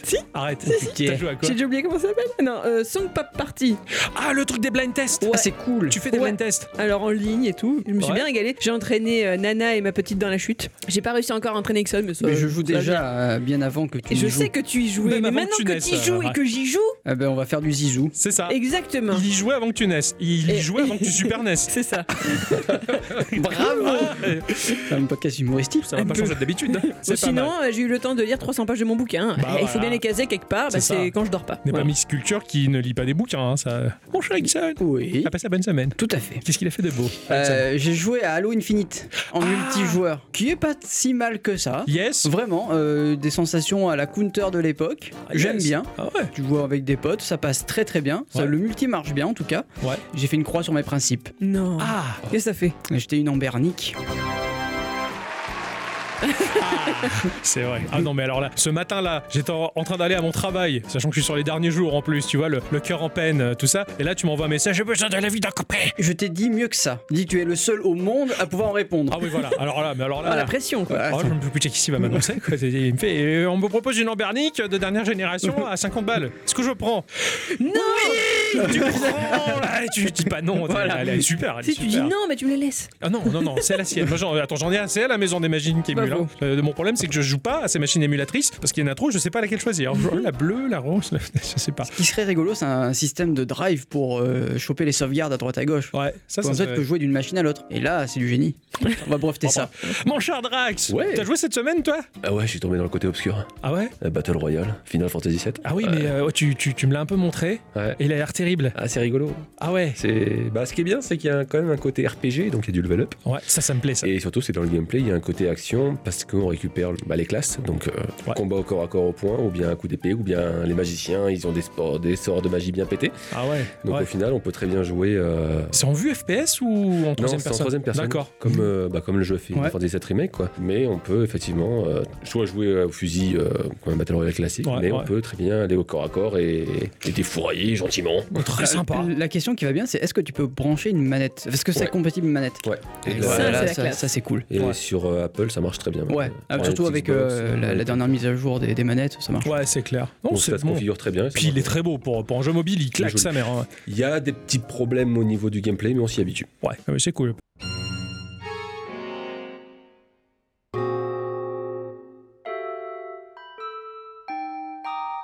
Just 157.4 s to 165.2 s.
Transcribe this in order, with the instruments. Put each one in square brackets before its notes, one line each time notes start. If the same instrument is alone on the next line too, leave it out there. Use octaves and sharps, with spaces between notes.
[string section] A#1 F#2 F6
G#4 A4 G#5 A#5 C#6
C3 F#3 G#3 A#3
[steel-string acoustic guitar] A#2 C4 [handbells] F#4 G#4 A#6
[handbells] F#4 G4 A4 E5 F5
B5 G6
A4 E6
D#4 G5
G5 A#5 D6 D#6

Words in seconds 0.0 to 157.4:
Si. Arrête. Si. T'as joué à quoi J'ai déjà oublié comment ça s'appelle. Non, euh, Song Pop Party. Ah, le truc des blind tests. Ah, c'est cool. Tu fais des Ouais. blind tests. Alors en ligne et tout. Je me suis Ouais. bien régalé. J'ai entraîné euh, Nana et ma petite dans la chute. J'ai pas réussi encore à entraîner Exxon, mais ça. Mais je joue ça déjà bien. euh, bien avant que tu y je joues. sais que tu y jouais, Même mais maintenant que tu que naisses, tu y joues euh, et que j'y joue, Ah ben on va faire du zizou. C'est ça. exactement. Il y jouait avant que tu naisses. Il y jouait avant que tu super naisses. C'est ça. Bravo C'est un podcast humoristique. ça va pas changer d'habitude. Sinon, euh, j'ai eu le temps de lire 300 pages de mon bouquin. Bah, Il faut bien les caser quelque part. Bah, C'est quand je dors pas. N'est pas. Miss Culture qui ne lit pas des bouquins. hein, ça... Mon cher Ixon Oui, a passé la bonne semaine. tout à fait. Qu'est-ce qu'il a fait de beau J'ai joué à Halo Infinite en Ah. Qui est pas si mal que ça. Yes. Vraiment, euh, des sensations à la counter de l'époque. Ah, J'aime yes. bien. Ah ouais. Tu joues avec des potes, ça passe très très bien. Ça, Ouais. le multi marche bien en tout cas. Ouais. J'ai fait une croix sur mes principes. Non. Ah. Qu'est-ce que ça fait? J'étais une embernique. C'est vrai. Ah non, mais alors là, ce matin-là, j'étais en, en train d'aller à mon travail, sachant que je suis sur les derniers jours en plus, tu vois, le, le cœur en peine, euh, tout ça. Et là, tu m'envoies un message j'ai besoin de la vie d'un copain. Je t'ai dit mieux que ça. Dis tu es le seul au monde à pouvoir en répondre. Ah oui, voilà. Alors là, mais alors là. Ah, la là. pression, quoi. Oh, je me peux plus qui va m'annoncer. quoi. Il me fait, on me propose une Ambernic de dernière génération à 50 balles. Est-ce que je prends Non Tu prends là, tu dis pas non. Voilà. Elle est super. Elle est Si tu dis non, mais tu me la laisses. Ah non, non, non, c'est la sienne. Moi, attends, j'en ai assez à la maison des machines qui Bah, émulent. hein. Euh, mon problème, c'est que je joue pas à ces machines émulatrices parce qu'il y en a trop, je sais pas laquelle choisir. Oh, la bleue, la rose, je sais pas. Ce qui serait rigolo, c'est un système de drive pour euh, choper les sauvegardes à droite à gauche. Ouais, ça, ça ça, tu peux jouer d'une machine à l'autre. Et là, c'est du génie. On va breveter ça. Mon cher Drax, Ouais. t'as joué cette semaine, toi? Ah ouais, je suis tombé dans le côté obscur. Ah ouais? Euh, Battle Royale, Final Fantasy VII. Ah oui, mais euh, tu, tu, tu me l'as un peu montré Ouais. et il a l'air terrible. Ah, c'est rigolo. Ah ouais C'est... Bah, ce qui est bien, c'est qu'il y a quand même un côté RPG, donc il y a du level up. Ouais, ça, ça me plaît, ça. Et surtout, c'est dans le gameplay, il y a un côté action parce qu'on récupère bah, les classes, donc euh, Ouais. combat au corps à corps au point, ou bien un coup d'épée, ou bien les magiciens, ils ont des, sports, des sorts de magie bien pétés. Ah ouais. Donc ouais. au final, on peut très bien jouer. euh, C'est en vue FPS ou en Non, troisième c'est en personne troisième personne. D'accord. Comme, euh, bah, comme le jeu Final Ouais. Fantasy VII Remake, quoi. Mais on peut effectivement euh, soit jouer au fusil euh, comme un Battle Royale classique, Ouais, mais ouais. on peut très bien aller au corps à corps et, et défourailler gentiment. Très sympa. La question qui va bien, c'est est-ce que tu peux brancher une manette? Est-ce que c'est Ouais. compatible manette? Ouais. Et, Ça, ça, c'est cool. et Ouais. sur euh, Apple, ça marche très bien. Ouais, Euh, Ah, surtout avec euh, la, la dernière mise à jour des, des manettes, ça marche. Ouais, c'est clair. Non, Donc c'est ça se bon. configure très bien. ça Puis il est très beau pour, pour un jeu mobile, il claque sa mère. hein. Il y a des petits problèmes au niveau du gameplay, mais on s'y habitue. Ouais, ouais, c'est cool.